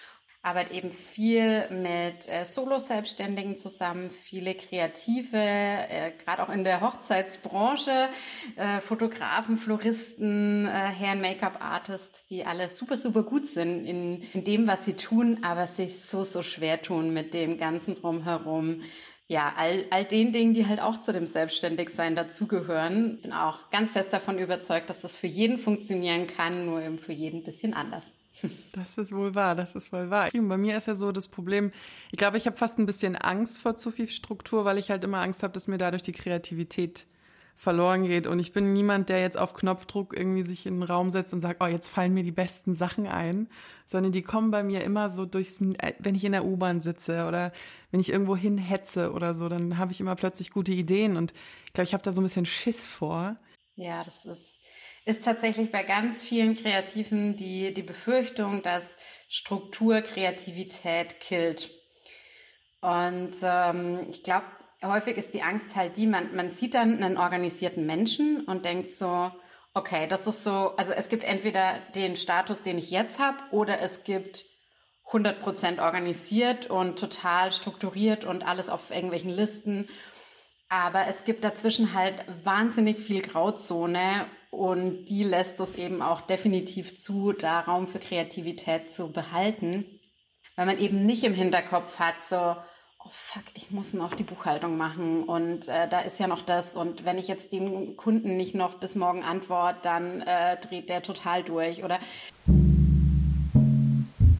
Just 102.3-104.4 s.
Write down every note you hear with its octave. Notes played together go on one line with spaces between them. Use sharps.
C#2 D3 F3 G3
C#3 A3 C4
A1 E2